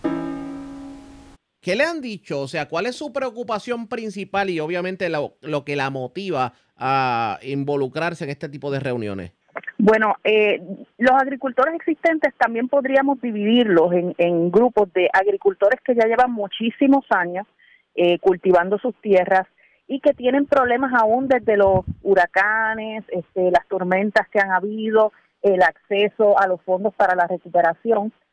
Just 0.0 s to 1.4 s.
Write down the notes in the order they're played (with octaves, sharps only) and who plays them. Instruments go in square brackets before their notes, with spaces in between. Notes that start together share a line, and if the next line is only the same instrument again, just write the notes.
[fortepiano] E3 D#4 [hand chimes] C#4